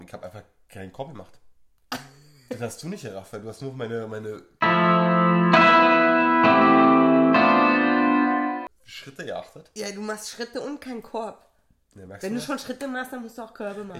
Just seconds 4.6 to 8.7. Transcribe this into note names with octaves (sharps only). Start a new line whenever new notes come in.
F3 A3 E4
B3 E4 B4 E5
E3 A3 C4 E4 G4
B3 D4 F4 C5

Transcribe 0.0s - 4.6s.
Ich habe einfach keinen Korb gemacht. Das hast du nicht gerafft, weil du hast nur auf meine, meine